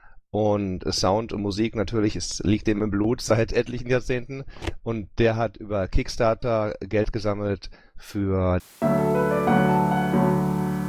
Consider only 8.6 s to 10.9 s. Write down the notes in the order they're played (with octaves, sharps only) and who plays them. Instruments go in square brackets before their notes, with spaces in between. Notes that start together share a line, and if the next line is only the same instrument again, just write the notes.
[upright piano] D2 D3 F#3 E5
A4
B4
D5
D2 D3 F#3 F#5
A5
F#5
D2 D3 F#3